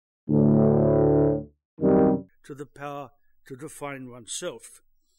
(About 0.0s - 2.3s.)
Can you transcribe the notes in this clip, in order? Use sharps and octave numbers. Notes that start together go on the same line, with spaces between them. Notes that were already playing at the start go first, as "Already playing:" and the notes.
D2 A2
F#2 C3 D#3 G3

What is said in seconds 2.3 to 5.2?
to the power to define oneself.